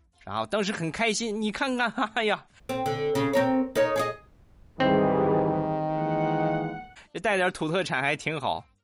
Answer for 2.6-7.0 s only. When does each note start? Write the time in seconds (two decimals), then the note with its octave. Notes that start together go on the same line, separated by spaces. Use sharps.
2.69 C4
2.86 D3
3.15 C#3
3.33 C4 A#4 C#5
3.75 D#4 A#4 C#5
3.96 G#4 C#5 D#5
4.80 D2 G#2 D#3 E3 G3 C4 G#4
5.97 E3 G#3 A#3 F#5